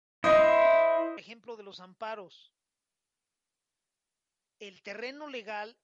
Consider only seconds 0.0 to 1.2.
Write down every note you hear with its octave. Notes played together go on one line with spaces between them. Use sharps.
E4 C5 D#5 E5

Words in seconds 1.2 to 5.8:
ejemplo de los amparos el terreno legal